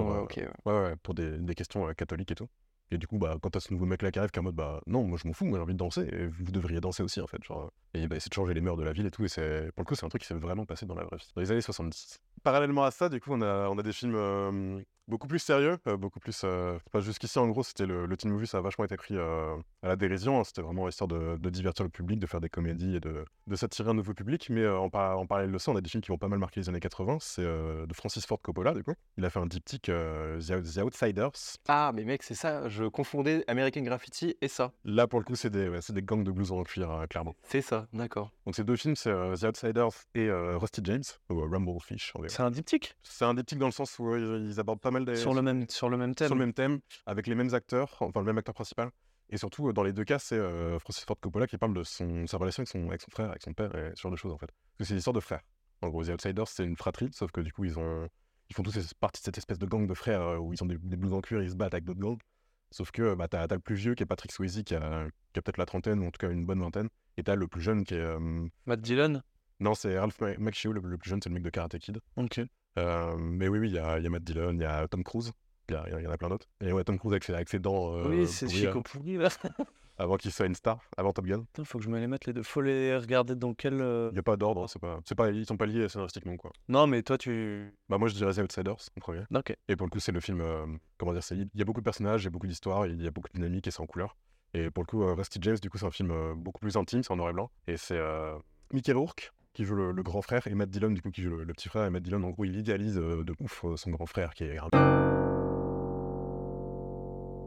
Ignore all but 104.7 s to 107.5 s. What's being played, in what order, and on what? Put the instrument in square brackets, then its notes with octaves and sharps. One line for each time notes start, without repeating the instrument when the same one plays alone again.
[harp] F#1 C4 D#4 D6 F#6